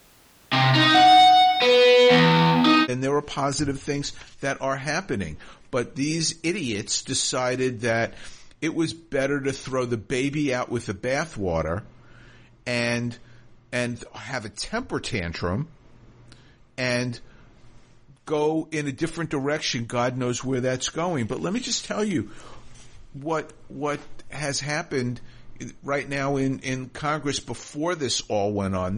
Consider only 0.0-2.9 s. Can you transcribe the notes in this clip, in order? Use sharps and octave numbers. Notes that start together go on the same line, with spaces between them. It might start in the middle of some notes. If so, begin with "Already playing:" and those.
C3
D#4
F#5
B3
E2
D#4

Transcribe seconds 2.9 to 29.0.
And there are positive things that are happening. But these idiots decided that it was better to throw the baby out with the bathwater and and have a temper tantrum and go in a different direction. God knows where that's going. But let me just tell you what what has happened right now in, in Congress before this all went on.